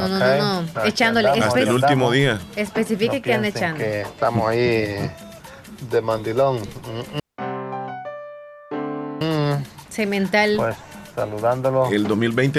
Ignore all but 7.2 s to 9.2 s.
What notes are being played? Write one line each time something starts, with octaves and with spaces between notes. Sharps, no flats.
C3 G3 C4 F#5
G5
F#5
D5
D3 A3 C4